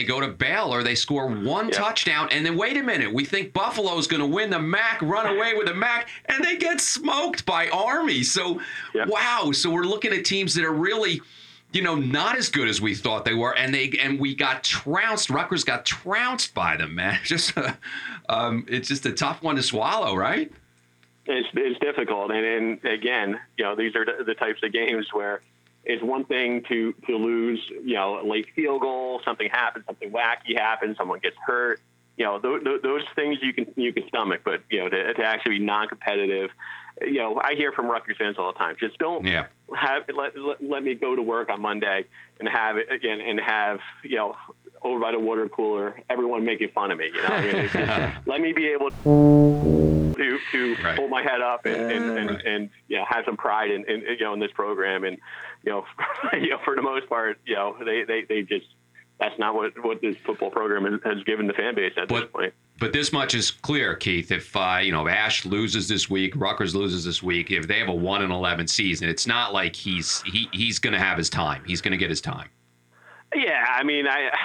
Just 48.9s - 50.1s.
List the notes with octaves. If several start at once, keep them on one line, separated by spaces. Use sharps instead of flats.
D3
D#2